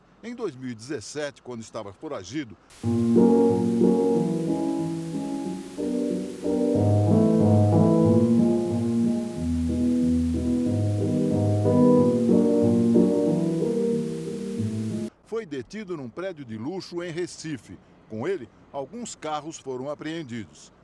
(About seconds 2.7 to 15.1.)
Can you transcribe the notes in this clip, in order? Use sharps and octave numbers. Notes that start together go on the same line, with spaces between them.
A#2
F#3 A#3 C#4
A#2
F#3 A#3 C#4
E3
G#3 C#4 E4
E3
G#3 C#4 E4
F#3
B3 D4 G4 A#4
F#3
B3 D4 G4 A#4
G#2
E3 A3
G#2
E3 A3
A#2
F3 G#3
A#2
F3 G#3
E2
B2 G#3 B3 E4
E2
B2 G#3 B3 E4
G#2
D#3 G3 B3
G#2
D#3 G3 B3
A#2
F#3 A#3 D4
A#2
F#3 A#3 D4
E3
G3 A#3
E3
G3 A#3
A2
F3 G#3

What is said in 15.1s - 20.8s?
foi detido num prédio de luxo em Recife. Com ele, alguns carros foram apreendidos.